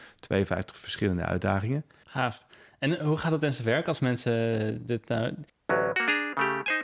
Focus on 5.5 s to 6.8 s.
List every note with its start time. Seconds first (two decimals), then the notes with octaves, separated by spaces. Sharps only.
5.69 A1 D2 F#3
5.96 A#3 F#4
6.08 D4 G#4 A#5
6.37 C#3 A3 G4
6.66 D#4 C5 G#5